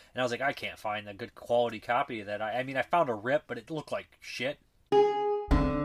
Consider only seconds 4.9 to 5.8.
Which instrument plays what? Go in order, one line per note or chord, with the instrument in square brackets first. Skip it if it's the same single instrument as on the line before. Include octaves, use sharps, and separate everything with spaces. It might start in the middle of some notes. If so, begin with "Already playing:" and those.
[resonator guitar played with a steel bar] G#4
[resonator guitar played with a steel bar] D3 [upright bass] C4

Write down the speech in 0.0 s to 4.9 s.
and I was like, I can't find a good quality copy of that. I, I mean, I found a rip, but it looked like shit.